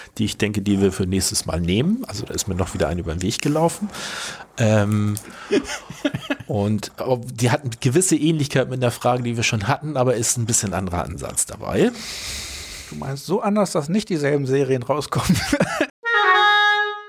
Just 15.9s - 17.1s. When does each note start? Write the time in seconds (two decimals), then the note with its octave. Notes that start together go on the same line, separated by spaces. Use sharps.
16.05 A#4
16.14 G#4
16.24 F#4
16.33 G#4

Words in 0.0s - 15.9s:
die ich denke, die wir für nächstes Mal nehmen. Also da ist mir noch wieder eine über den Weg gelaufen. Ähm, und die hat eine gewisse Ähnlichkeit mit der Frage, die wir schon hatten, aber ist ein bisschen anderer Ansatz dabei. Du meinst so anders, dass nicht dieselben Serien rauskommen?